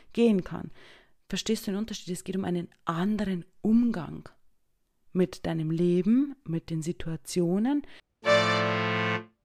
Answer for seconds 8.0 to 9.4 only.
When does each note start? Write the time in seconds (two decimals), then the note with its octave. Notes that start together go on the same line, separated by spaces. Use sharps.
8.25 A2 F3 A3 D5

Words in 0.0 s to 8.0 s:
gehen kann? Verstehst du den Unterschied? Es geht um einen anderen Umgang mit deinem Leben, mit den Situationen,